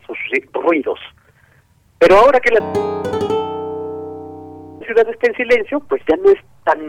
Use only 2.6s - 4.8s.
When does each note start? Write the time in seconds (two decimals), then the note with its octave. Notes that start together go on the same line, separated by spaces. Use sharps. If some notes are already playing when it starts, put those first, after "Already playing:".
Already playing: F#2 D#3 A3
2.75 G#4
3.05 B4
3.13 A4
3.21 G#4
3.30 A4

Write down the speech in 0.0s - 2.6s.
sus ruidos. Pero ahora que la